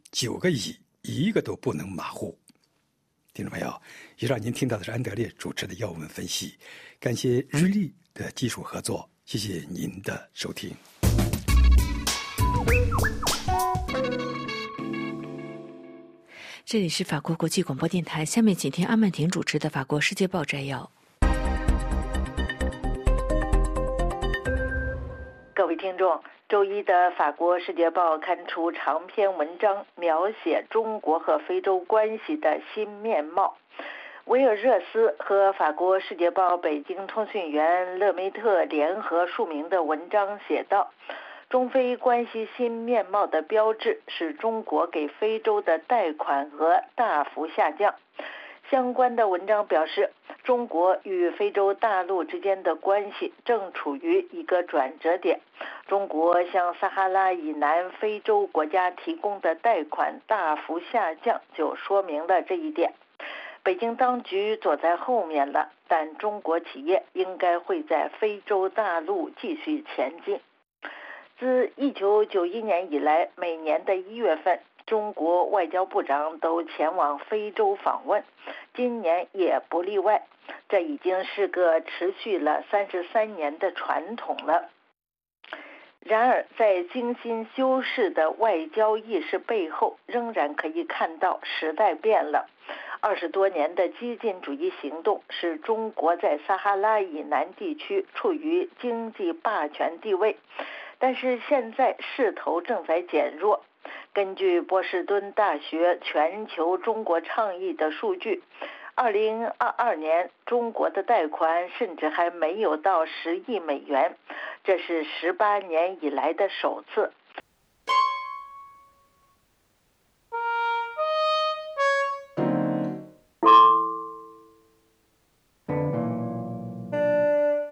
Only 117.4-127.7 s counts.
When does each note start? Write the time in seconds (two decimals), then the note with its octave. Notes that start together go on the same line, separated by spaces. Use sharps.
117.87 C#5 C6 C#6
120.33 A#4
120.99 D#5
121.78 C#5
122.37 D3 F#3 A#3 C4 C#4 D#4
123.43 E4 A4 C6 D6
125.68 F2 D3 B3
125.93 B1 A#2 E3
126.93 D4